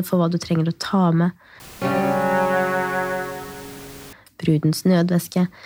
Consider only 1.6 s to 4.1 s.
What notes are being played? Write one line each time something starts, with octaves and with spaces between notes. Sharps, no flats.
C#3 F#3 G3 C#4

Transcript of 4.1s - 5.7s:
Brudens nødvæske,